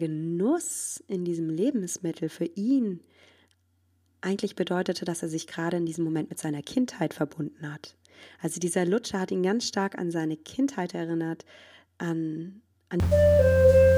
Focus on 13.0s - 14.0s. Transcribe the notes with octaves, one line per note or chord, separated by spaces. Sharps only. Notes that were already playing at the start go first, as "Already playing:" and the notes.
Already playing: F2
D5
C5
C5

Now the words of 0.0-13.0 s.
Genuss in diesem Lebensmittel für ihn eigentlich bedeutete, dass er sich gerade in diesem Moment mit seiner Kindheit verbunden hat. Also dieser Lutscher hat ihn ganz stark an seine Kindheit erinnert, an, an